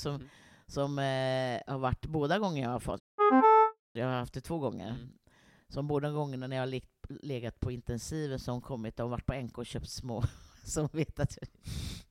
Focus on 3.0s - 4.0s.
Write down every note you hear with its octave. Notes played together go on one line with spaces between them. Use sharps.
G#4
C4
A4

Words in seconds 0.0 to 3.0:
Som, Mm. Som eh, har varit båda gånger jag har fått.